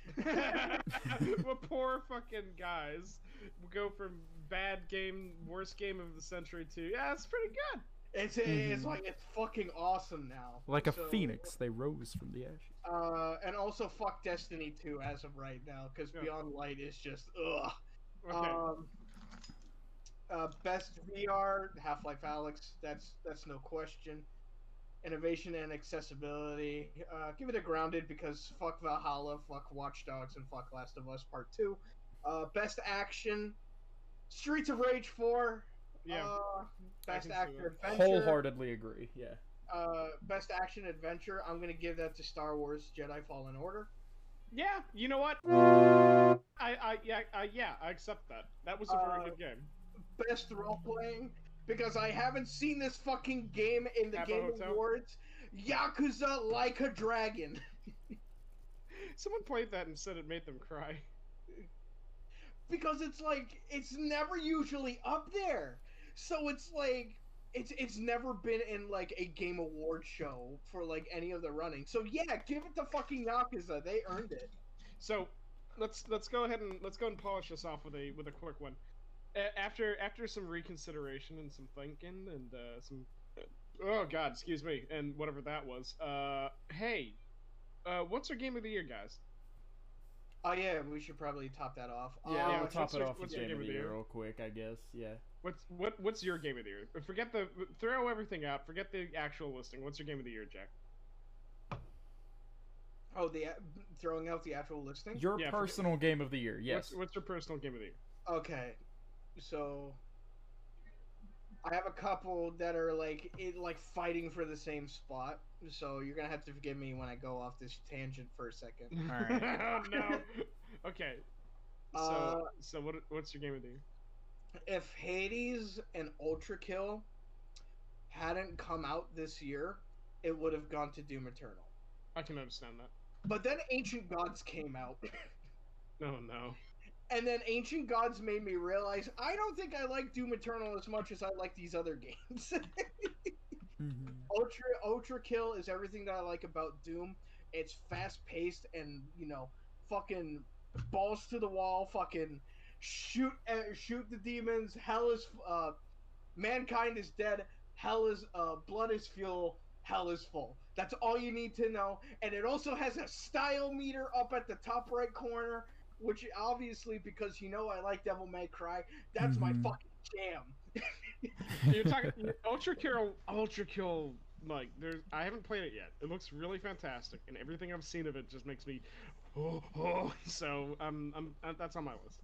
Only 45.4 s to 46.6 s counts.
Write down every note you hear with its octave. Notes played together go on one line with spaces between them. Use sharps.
B2 F4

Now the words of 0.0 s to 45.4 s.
well, poor fucking guys. We go from bad game, worst game of the century to yeah, it's pretty good. It's it's Mhm. like it's fucking awesome now. like a So, phoenix, they rose from the ashes. Uh, and also fuck Destiny 2 as of right now, because Yeah. Beyond Light is just ugh. Okay. Um. Uh, best VR Half Life Alyx. That's that's no question. Innovation and accessibility. Uh, give it a grounded because fuck Valhalla, fuck Watch Dogs, and fuck Last of Us Part Two. Uh, best action. Streets of Rage 4. Yeah. Uh, best actor adventure. Wholeheartedly agree. Yeah. Uh, best action adventure. I'm gonna give that to Star Wars Jedi Fallen Order. yeah. You know what?